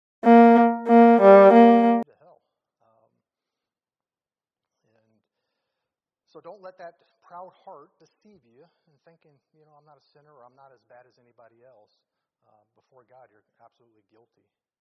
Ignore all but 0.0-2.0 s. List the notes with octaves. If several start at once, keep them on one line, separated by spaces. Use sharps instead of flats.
A#3
A#3
G3
A#3